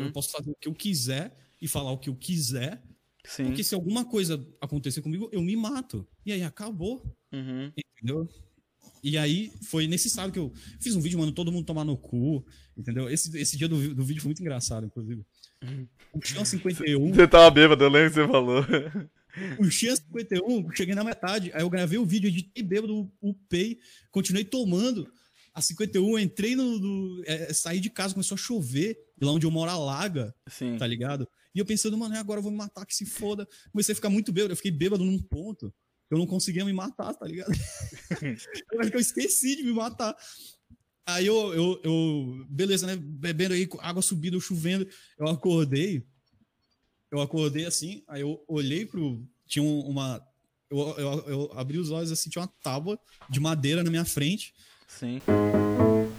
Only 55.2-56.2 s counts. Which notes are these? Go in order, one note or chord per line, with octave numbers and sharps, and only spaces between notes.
G#2 G#3
G#2 G#3
B3
A2 A3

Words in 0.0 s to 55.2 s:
Uhum. Eu posso fazer o que eu quiser e falar o que eu quiser. Sim. Porque se alguma coisa acontecer comigo, eu me mato. E aí acabou. Uhum. Entendeu? E aí foi nesse sábado que eu fiz um vídeo, mano, todo mundo tomar no cu. Entendeu? Esse, esse dia do, do vídeo foi muito engraçado, inclusive. O Xan 51, Você tava bêbado, eu lembro que você falou. o Xan 51, cheguei na metade. Aí eu gravei o vídeo, editei bêbado, upei, continuei tomando. A 51, entrei no. no é, saí de casa, começou a chover. E lá onde eu moro, alaga, Sim. tá ligado? E eu pensando, mano, agora eu vou me matar, que se foda. Comecei a ficar muito bêbado, eu fiquei bêbado num ponto. Eu não conseguia me matar, tá ligado? eu esqueci de me matar. Aí eu, eu, eu, beleza, né? Bebendo aí, água subindo, chovendo. Eu acordei. Eu acordei assim, aí eu olhei pro. Tinha um- uma. Eu, eu, eu abri os olhos assim, tinha uma tábua de madeira na minha frente. Sim.